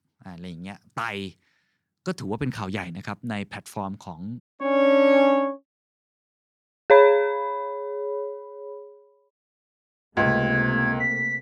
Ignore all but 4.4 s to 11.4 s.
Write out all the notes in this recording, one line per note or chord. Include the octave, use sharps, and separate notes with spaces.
C#4 D4 C#5
G#4 C#5 B5
C#2 C3 A3 A#3 G#6
B6